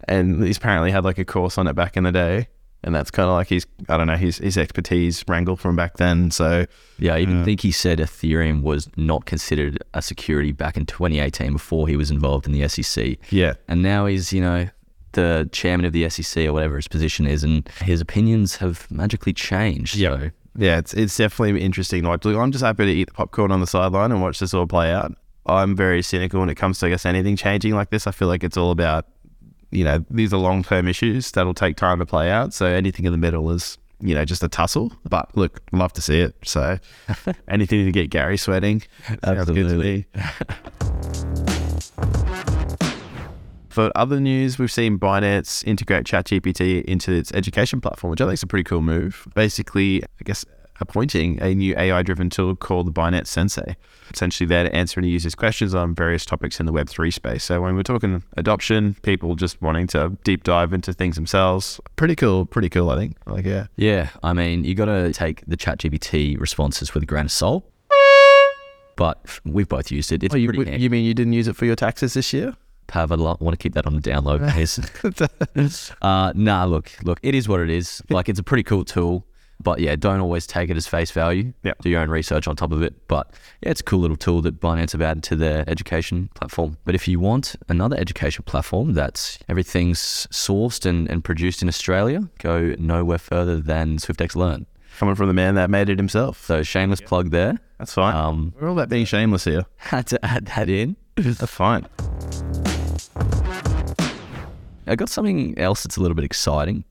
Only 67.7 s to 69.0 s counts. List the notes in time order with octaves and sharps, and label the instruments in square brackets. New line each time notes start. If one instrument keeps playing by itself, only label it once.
[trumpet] C#5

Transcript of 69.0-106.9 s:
but we've both used it. It's Oh, you, pretty handy. you mean you didn't use it for your taxes this year? Pav, I lo- want to keep that on the download, please. uh, nah, look, look, it is what it is. Like, it's a pretty cool tool, but yeah, don't always take it as face value. Yep. Do your own research on top of it. But yeah, it's a cool little tool that Binance have added to their education platform. But if you want another education platform that's everything's sourced and, and produced in Australia, go nowhere further than Swyftx Learn. Coming from the man that made it himself. So shameless plug there. That's fine. Um, we're all about being shameless here. had to add that in. That's fine. I got something else that's a little bit exciting.